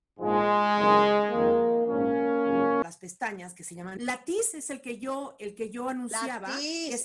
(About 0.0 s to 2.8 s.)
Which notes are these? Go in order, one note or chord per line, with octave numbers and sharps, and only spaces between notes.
A#1 G#2 F3 G#3
F#1 F2 D#3
F2 D#3 A#3
A#1 G#2 F3 A#3 C#4
G#1 F#2 C#3 F3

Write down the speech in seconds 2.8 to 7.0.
las pestañas que se llaman Latiz, es el que yo, el que yo anunciaba, es